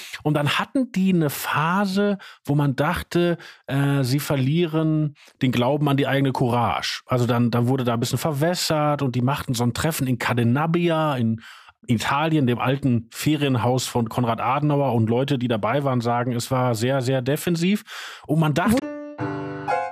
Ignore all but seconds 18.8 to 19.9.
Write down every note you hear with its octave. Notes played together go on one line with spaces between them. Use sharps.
D4
G2 B2 D3 G3
C5 F5 F#5 G#5